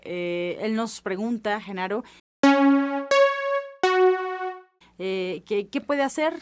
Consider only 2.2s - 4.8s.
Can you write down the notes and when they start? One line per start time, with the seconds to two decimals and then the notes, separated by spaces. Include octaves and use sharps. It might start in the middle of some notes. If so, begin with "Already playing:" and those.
2.43 C#4
3.11 C#5
3.83 F#4